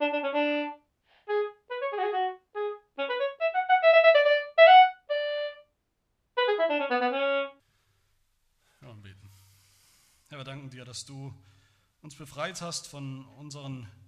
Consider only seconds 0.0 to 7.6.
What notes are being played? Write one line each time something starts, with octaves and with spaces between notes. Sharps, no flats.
D4
D4
C#4
D4
G#4
B4
C#5
G#4
F#4
G#4
F#4
G#4
C#4
B4
C#5
E5
F#5
F#5
E5
E5
E5
D5
D5
E5
F#5
D5
B4
G#4
E4
D4
C#4
B3
B3
C#4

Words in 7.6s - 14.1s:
Ja, und beten. Herr, wir danken dir, dass du uns befreit hast von unseren